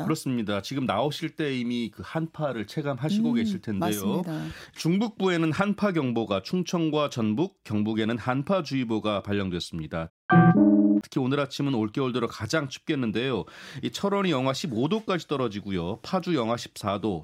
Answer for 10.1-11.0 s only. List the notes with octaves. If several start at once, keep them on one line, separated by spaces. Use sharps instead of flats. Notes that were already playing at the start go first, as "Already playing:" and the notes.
B2 E3 F3 F#5 D6 G6
G#3 D4 D#4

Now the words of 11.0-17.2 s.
특히 오늘 아침은 올겨울 들어 가장 춥겠는데요. 이 철원이 영하 15도까지 떨어지고요. 파주 영하 14도,